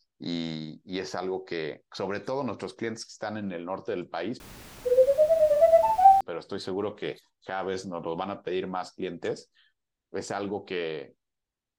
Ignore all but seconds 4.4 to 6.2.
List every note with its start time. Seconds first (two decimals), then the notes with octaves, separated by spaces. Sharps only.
4.85 B4
4.95 C5
5.07 C#5
5.17 D#5
5.28 E5
5.39 D#5
5.49 D5
5.60 E5
5.71 E5
5.82 A5
5.98 F#5
6.03 G5